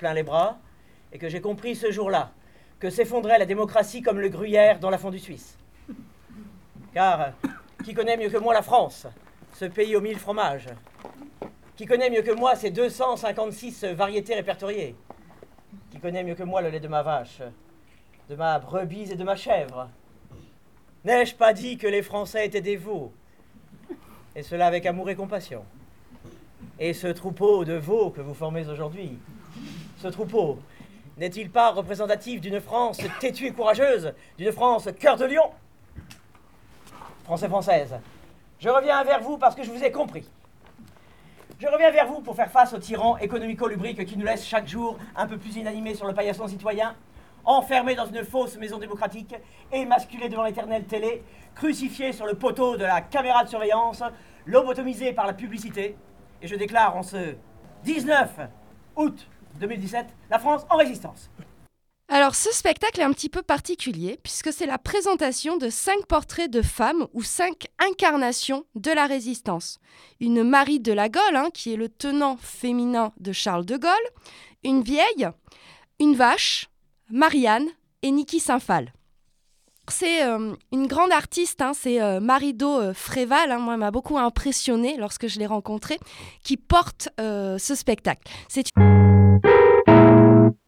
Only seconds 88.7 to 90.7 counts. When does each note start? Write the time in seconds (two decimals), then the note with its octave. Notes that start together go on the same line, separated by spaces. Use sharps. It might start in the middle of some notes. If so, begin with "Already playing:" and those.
88.77 G2 G#4
89.44 G4 G#4 A#4 B4
89.88 A#2 G#3 E4 G#4 E5 A#5